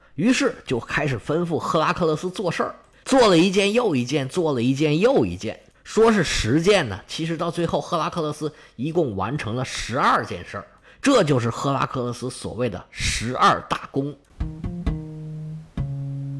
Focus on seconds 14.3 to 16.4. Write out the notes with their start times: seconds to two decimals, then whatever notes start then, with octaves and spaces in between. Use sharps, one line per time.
14.40 D#3
14.64 F3
14.86 D#3
15.77 C#3